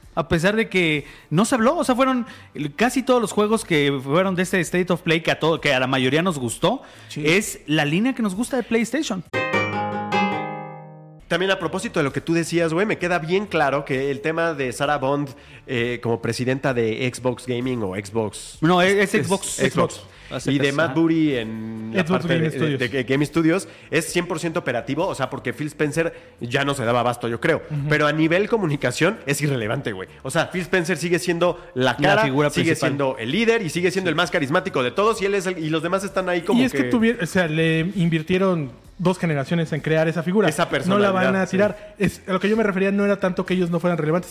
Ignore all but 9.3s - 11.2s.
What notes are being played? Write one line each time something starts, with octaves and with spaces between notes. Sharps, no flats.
D#3 C5 D#5
G#2 A#4 D5
G#3
G#3
G3 G#4 C5
D#3